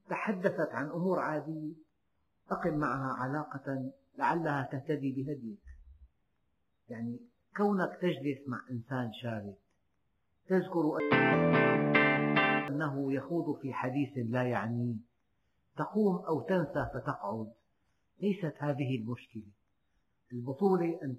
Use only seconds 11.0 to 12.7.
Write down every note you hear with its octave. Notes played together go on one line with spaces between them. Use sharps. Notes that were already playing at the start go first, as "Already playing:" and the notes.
Already playing: D4 A4 C5
C3 E3 A3 C4
E2 D5
C3 E3 A3 C4
D2
D3 A3 C4 G4
D2
D3 A3 C4 G4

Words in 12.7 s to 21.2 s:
أنه يخوض في حديث لا يعنيه تقوم أو تنسى فتقعد. ليست هذه المشكلة. البطولة أن